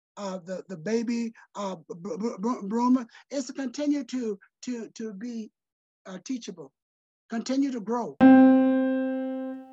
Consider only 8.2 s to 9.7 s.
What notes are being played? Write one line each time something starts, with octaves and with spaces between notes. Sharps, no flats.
C4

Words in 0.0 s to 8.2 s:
uh, the the baby uh, Broomer is to continue to to to be uh, teachable, continue to grow,